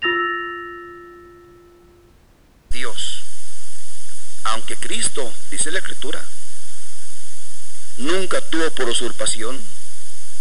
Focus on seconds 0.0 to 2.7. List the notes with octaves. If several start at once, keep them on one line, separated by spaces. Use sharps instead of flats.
F4 E6 A6 A#6 F7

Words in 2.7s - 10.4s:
Dios. Aunque Cristo, dice la Escritura, nunca tuvo por usurpación